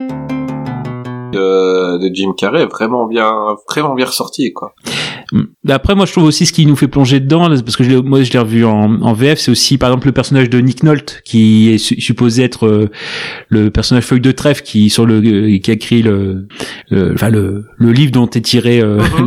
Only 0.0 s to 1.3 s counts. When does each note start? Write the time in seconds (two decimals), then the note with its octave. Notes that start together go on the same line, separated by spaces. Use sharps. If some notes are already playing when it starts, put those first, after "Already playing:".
Already playing: C4
0.09 D2
0.29 C4
0.48 D2
0.66 B2
0.85 B2
1.05 B2